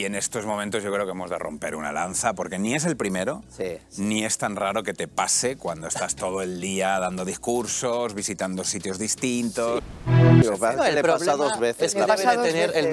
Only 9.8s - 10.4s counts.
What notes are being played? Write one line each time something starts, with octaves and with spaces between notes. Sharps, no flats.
B2 E3 E4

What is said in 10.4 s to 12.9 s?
Sí, o etcétera. va- le pasa dos veces, Es que debe de tener el veces.